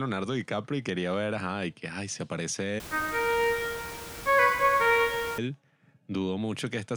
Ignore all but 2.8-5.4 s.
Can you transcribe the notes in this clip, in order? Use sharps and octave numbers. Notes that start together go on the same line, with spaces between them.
D#4
A#4
C#5
B4
C#5
A#4